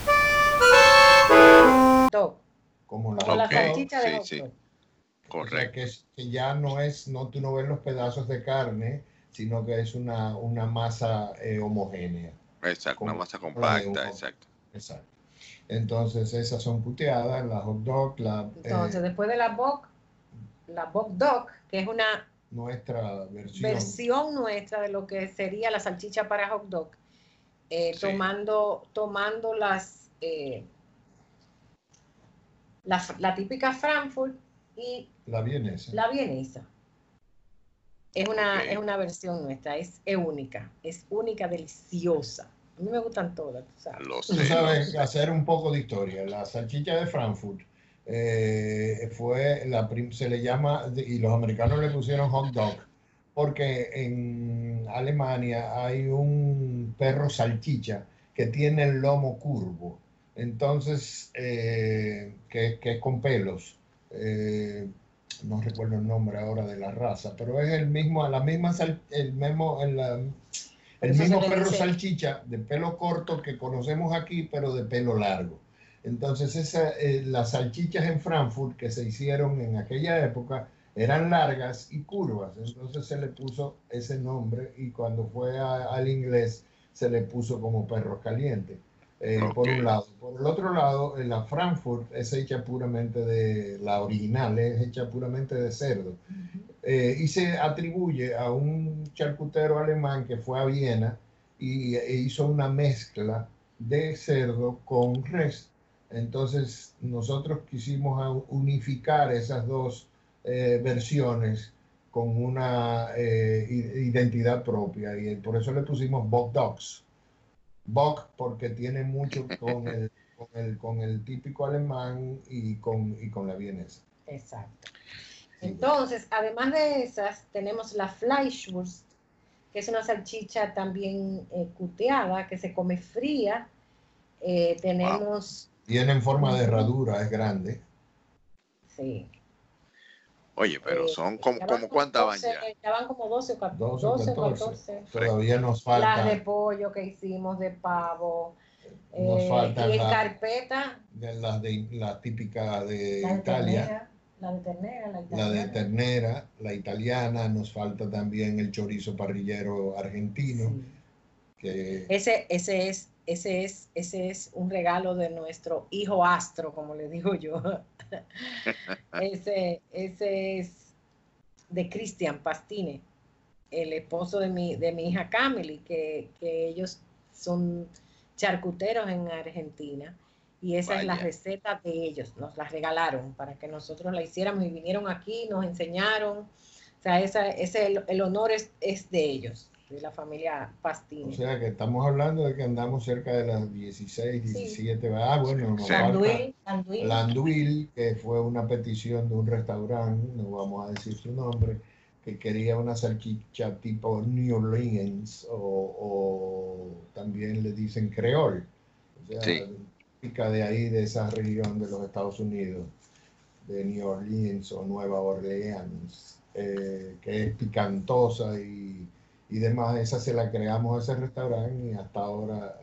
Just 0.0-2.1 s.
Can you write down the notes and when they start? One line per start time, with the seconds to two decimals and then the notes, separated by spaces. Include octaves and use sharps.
0.08 D5
0.61 B4 F6 F#6
0.72 C5 C#5 A5 C#6 E6
1.30 E4 G#4 A4 B4 C#5
1.64 C4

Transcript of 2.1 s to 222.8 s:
dog. Como la, Como la salchicha de hot dog. Correcto. que, que, ya no es, no tú no ves los pedazos de carne, sino que es una, una masa eh, homogénea. Exacto, una masa compacta, exacto. Exacto. Entonces esas son puteadas, la hot dog, la... Entonces eh, después de la bok, la bok dog, que es una... Nuestra versión. Versión nuestra de lo que sería la salchicha para hot dog. Eh, tomando, tomando las, la típica Frankfurt y la vienesa. La vienesa. Es una, es una versión nuestra, es, única, es única, deliciosa. A mí me gustan todas, tú sabes. hacer un poco de historia. La salchicha de Frankfurt eh, fue la se le llama, y los americanos le pusieron hot dog, porque en Alemania hay un perro salchicha que tiene el lomo curvo, entonces, eh, que, que es con pelos. Eh, no recuerdo el nombre ahora de la raza, pero es el mismo, la misma el mismo, el, el mismo perro salchicha de pelo corto que conocemos aquí, pero de pelo largo. Entonces, esa, eh, las salchichas en Frankfurt que se hicieron en aquella época eran largas y curvas, entonces se le puso ese nombre y cuando fue al inglés se le puso como perros calientes. Eh, por un lado. Por el otro lado, la Frankfurt es hecha puramente de, la original es hecha puramente de cerdo. Eh, y se atribuye a un charcutero alemán que fue a Viena y e hizo una mezcla de cerdo con res. Entonces nosotros quisimos unificar esas dos eh, versiones con una identidad propia y por eso le pusimos Bob Dogs Bock porque tiene mucho con el, con el, con el típico alemán y con, y con la vienesa. Exacto. Entonces, además de esas, tenemos la Fleischwurst, que es una salchicha también eh, cuteada, que se come fría. Eh, tenemos... Viene en forma de herradura, es grande. Sí. Oye, pero eh, son como, como cuántas van ya. Estaban como 12 o 14. 12 o 14. Todavía nos falta. Las de pollo que hicimos, de pavo. Nos eh, falta. Y en carpeta. De las de la típica de Italia. la de ternera, la italiana. La de ternera, la italiana. Nos falta también el chorizo parrillero argentino. Que... Ese, ese es ese es, ese es un regalo de nuestro hijo astro, como le digo yo. ese, ese es de Cristian Pastine, el esposo de mi, de mi hija Camille, que, ellos son charcuteros en Argentina. Y esa es la receta de ellos, nos la regalaron para que nosotros la hiciéramos y vinieron aquí, nos enseñaron. O sea, esa, ese, el, el honor es, es de ellos de la familia Pastini. O sea que estamos hablando de que andamos cerca de las 16, 17. Ah, bueno, nos Landuil, Landuil. que fue una petición de un restaurante, no vamos a decir su nombre, que quería una salchicha tipo New Orleans o, también le dicen creol. O sea, típica de ahí, de esa región de los Estados Unidos, de New Orleans o Nueva Orleans, eh, que es picantosa y y demás, esa se la creamos a ese restaurante y hasta ahora